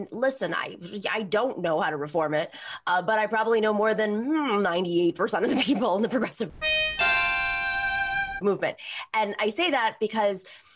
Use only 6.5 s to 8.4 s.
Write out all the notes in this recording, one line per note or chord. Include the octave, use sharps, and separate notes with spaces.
D#5
F4 F5 G5 A5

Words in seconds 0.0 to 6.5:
And listen, I, I don't know how to reform it, uh, but I probably know more than 98% hmm, of the people in the progressive